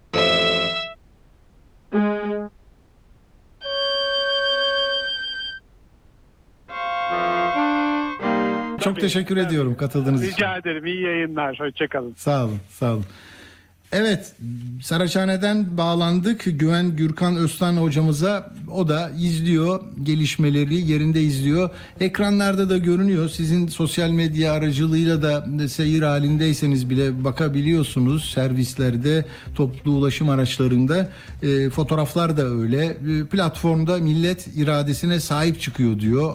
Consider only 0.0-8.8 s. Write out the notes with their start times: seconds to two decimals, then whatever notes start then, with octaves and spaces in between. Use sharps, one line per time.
0.14 A1 F2 E5 E6
1.93 G#3
3.66 C#5 G6
6.71 C5 F5 C#6
7.10 F2 E3 F3
7.56 D4
8.21 C3 G3 A#3 D#4 C6